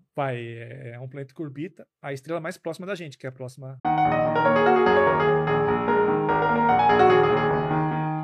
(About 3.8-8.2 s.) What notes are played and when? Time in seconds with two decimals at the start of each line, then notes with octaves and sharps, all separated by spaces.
3.85 D#3 F#5
3.98 F#5
4.05 A#1
4.12 D#5
4.26 D#3
4.35 A#4
4.45 A#3 C#5
4.56 G#4
4.66 A#3 F#4
4.76 G#4
4.86 F#2 G#4
4.96 C#5
5.07 D#2 A#4
5.20 G#4
5.27 D#2
5.47 A#1 G#4
5.68 A#1
5.88 G#3 A#4
6.08 D#3
6.29 G#1 A#4
6.42 A#4
6.49 A#3
6.56 A#4
6.69 A#1 F#5
6.79 G#5
6.89 A#1 G#4
6.99 F#4
7.09 D#2 G#4
7.23 G#4
7.30 D#2
7.37 G#4
7.50 F#1
7.71 D#3
7.91 D#3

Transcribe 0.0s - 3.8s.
vai, é um planeta que orbita a estrela mais próxima da gente, que é a próxima